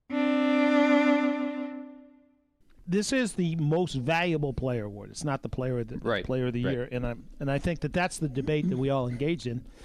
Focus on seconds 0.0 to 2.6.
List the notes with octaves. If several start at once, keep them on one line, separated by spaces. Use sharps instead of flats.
C4 D4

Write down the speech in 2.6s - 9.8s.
this is the most valuable player award. It's not the player of the Right, player of the right. year, and I and I think that that's the debate that we all engage in